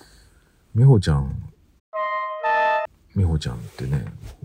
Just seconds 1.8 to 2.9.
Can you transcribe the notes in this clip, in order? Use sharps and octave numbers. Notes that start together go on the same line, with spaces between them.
D#5 C6
A#4 D#5 E5 A5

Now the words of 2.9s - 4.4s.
美穂ちゃんってね、